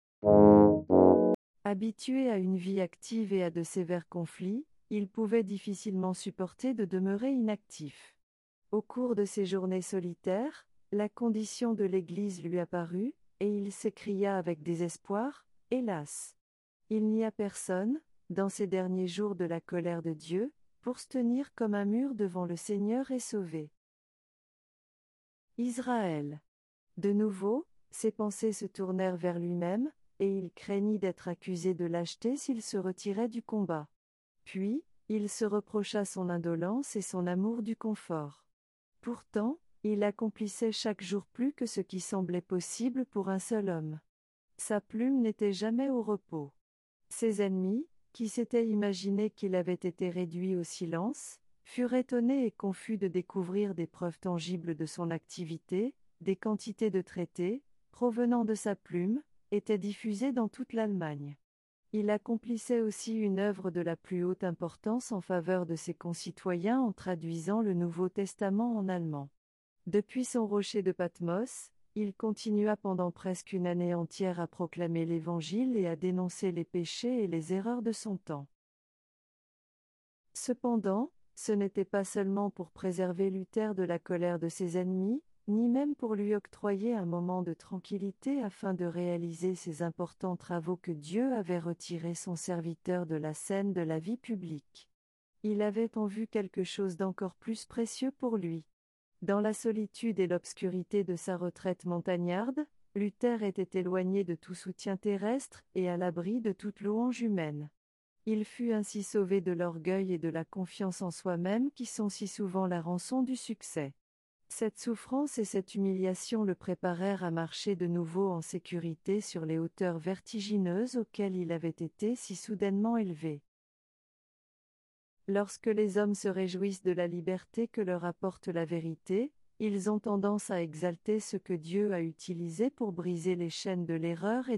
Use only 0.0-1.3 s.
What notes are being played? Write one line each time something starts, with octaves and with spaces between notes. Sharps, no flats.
F2 G#2 D#3 G#3 D#4
F#2 F#3 A#3 D#4 G#4 B4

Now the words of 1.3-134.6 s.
Habitué à une vie active et à de sévères conflits, il pouvait difficilement supporter de demeurer inactif. Au cours de ces journées solitaires, la condition de l'Église lui apparut, et il s'écria avec désespoir, Hélas Il n'y a personne, dans ces derniers jours de la colère de Dieu, pour se tenir comme un mur devant le Seigneur et sauver. Israël. De nouveau, ses pensées se tournèrent vers lui-même, et il craignit d'être accusé de lâcheté s'il se retirait du combat. Puis, il se reprocha son indolence et son amour du confort. Pourtant, il accomplissait chaque jour plus que ce qui semblait possible pour un seul homme. Sa plume n'était jamais au repos. Ses ennemis, qui s'était imaginé qu'il avait été réduit au silence, furent étonnés et confus de découvrir des preuves tangibles de son activité, des quantités de traités, provenant de sa plume, étaient diffusées dans toute l'Allemagne. Il accomplissait aussi une œuvre de la plus haute importance en faveur de ses concitoyens en traduisant le Nouveau Testament en allemand. Depuis son rocher de Patmos, il continua pendant presque une année entière à proclamer l'Évangile et à dénoncer les péchés et les erreurs de son temps. Cependant, ce n'était pas seulement pour préserver Luther de la colère de ses ennemis, ni même pour lui octroyer un moment de tranquillité afin de réaliser ses importants travaux que Dieu avait retiré son serviteur de la scène de la vie publique. Il avait en vue quelque chose d'encore plus précieux pour lui. Dans la solitude et l'obscurité de sa retraite montagnarde, Luther était éloigné de tout soutien terrestre et à l'abri de toute louange humaine. Il fut ainsi sauvé de l'orgueil et de la confiance en soi-même qui sont si souvent la rançon du succès. Cette souffrance et cette humiliation le préparèrent à marcher de nouveau en sécurité sur les hauteurs vertigineuses auxquelles il avait été si soudainement élevé. Lorsque les hommes se réjouissent de la liberté que leur apporte la vérité, ils ont tendance à exalter ce que Dieu a utilisé pour briser les chaînes de l'erreur et